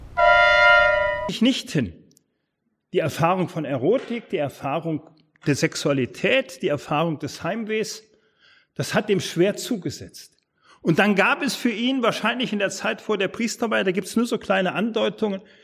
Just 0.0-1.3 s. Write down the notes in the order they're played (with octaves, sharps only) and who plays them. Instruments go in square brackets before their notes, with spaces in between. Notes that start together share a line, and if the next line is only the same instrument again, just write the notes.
[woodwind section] D5 D#5 B5 [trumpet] F5